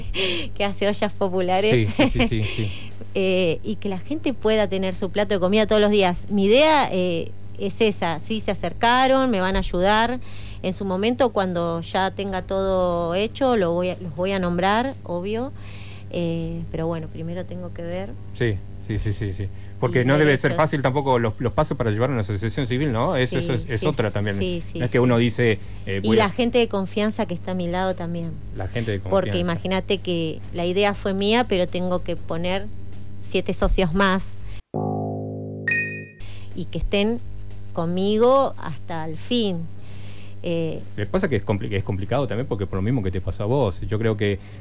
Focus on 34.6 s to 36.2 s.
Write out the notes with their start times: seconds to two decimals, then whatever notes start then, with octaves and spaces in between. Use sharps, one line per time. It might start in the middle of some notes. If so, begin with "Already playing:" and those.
34.74 G#1
35.68 A#6 D#7